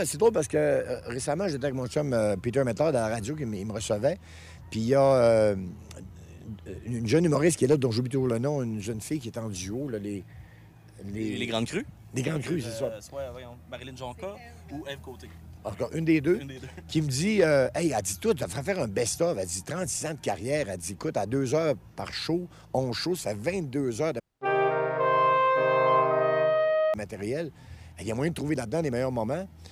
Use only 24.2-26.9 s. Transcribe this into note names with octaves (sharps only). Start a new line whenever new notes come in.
C3 D#3 G4
A#4
C5
C3 D#3
D#5